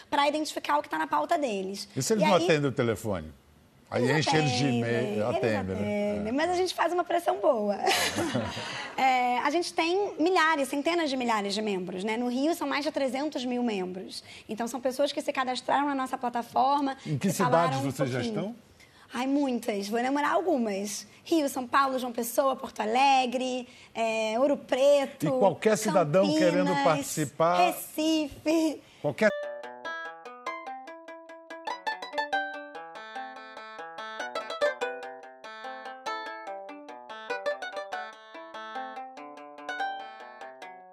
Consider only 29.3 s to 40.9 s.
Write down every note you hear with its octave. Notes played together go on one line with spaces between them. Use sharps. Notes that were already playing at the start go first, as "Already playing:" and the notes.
Already playing: D5
B2
B2
E4
E3
B3
E4 C6
C4
E4
E4
E4
E4
A5
F#3 B5
A5
F#3
B5
D4
A5
D4 G5
D4
E3
A3
C4
A3
A3
E3
A3
B2 F#5
E5
A3
E5
B2 C5 D5
C3 B4
C3
C3
A3
C4
C4
E4 A4
E4
G3
D4
B2
A3
G3 B4
D5
C3
F#5
G3 D5
A3 F#5
A3
E4
A3
C4
C4
D3
D3
D3
F#5
B2 G5
A3
B2
C3
F#3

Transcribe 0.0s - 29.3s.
para identificar o que está na pauta deles. E se eles E não aí- atendem o telefone? Aí enche eles de e-mail. eles Atendem, né? atendem, Mas a gente faz uma pressão boa. É, a gente tem milhares, centenas de milhares de membros. Né? No Rio são mais de 300 mil membros. Então são pessoas que se cadastraram na nossa plataforma. Em que cidades um vocês já pouquinho. estão? Ai, muitas. Vou enumerar algumas. Rio, São Paulo, João Pessoa, Porto Alegre, é, Ouro Preto. E qualquer cidadão Campinas, querendo participar- Recife. Qualquer